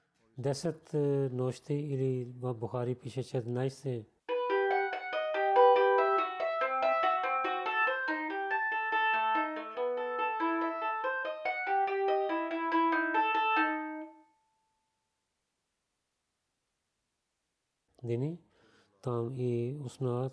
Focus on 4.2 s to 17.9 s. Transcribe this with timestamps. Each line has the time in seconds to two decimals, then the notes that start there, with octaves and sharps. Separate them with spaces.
4.29 B4
4.50 G4
4.71 F#5
4.93 F#5
5.13 D#5
5.34 G4
5.56 B4
5.76 G4
5.98 E5
6.18 F#4
6.40 E5
6.61 C4
6.82 E5
7.03 F#4
7.23 C4
7.44 F#4
7.66 A4
7.87 C5
8.08 D#4
8.30 G4
8.51 A5
8.72 A4
8.92 A4
9.13 A3
9.35 D#4
9.56 A3
9.77 B3
9.97 A4
10.19 A4
10.40 E4
10.61 E5
10.82 A4
11.04 C5
11.25 D#5
11.45 F#5
11.67 G4
11.87 G4
12.08 D#5
12.29 E4
12.51 E4
12.72 E4
12.92 D#4
13.14 A4
13.35 A4
13.56 D#4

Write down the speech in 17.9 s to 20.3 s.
дни там и